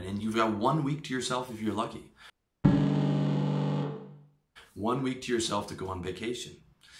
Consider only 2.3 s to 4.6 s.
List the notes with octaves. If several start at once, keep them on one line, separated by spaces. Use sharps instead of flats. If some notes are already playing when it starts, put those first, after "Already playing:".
D3 G3 C#4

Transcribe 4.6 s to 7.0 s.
one week to yourself to go on vacation.